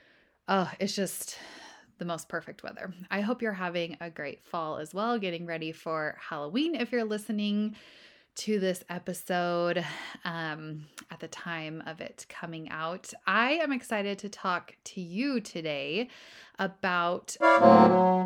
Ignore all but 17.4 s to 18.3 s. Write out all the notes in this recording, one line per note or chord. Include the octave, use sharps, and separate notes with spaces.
E4 C#5 D5 F5
D2 A2 F#3 A#3 C4
F#3